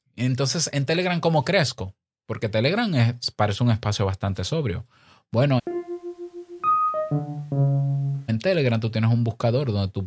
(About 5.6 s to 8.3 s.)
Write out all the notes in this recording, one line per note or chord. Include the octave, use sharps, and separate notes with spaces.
F4
D#6
D#5
D3
C#3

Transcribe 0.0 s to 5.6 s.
Entonces, en Telegram, ¿cómo crezco? Porque Telegram es, parece un espacio bastante sobrio. Bueno,